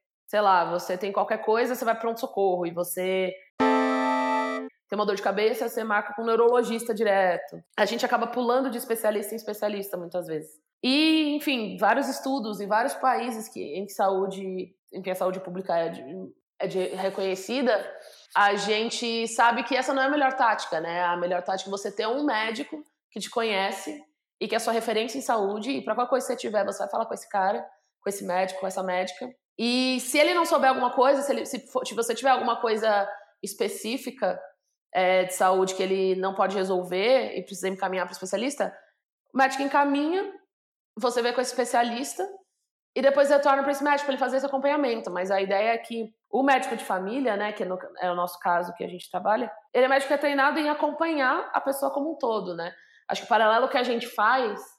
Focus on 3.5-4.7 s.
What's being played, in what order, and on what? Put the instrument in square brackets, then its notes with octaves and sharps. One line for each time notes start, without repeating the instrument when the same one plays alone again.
[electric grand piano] C4 A4 [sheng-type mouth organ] D#5 E5 D6 [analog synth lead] A5